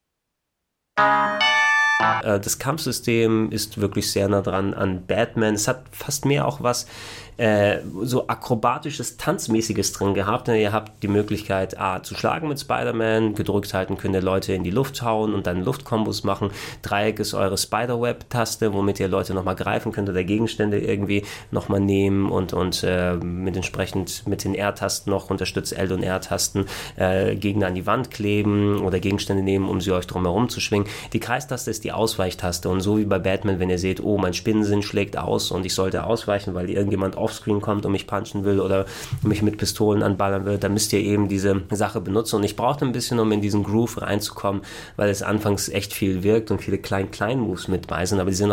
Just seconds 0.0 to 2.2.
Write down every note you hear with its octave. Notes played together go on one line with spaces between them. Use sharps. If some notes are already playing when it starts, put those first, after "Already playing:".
C#3 G#3 D#5
F#5 A5 D6
A2 E3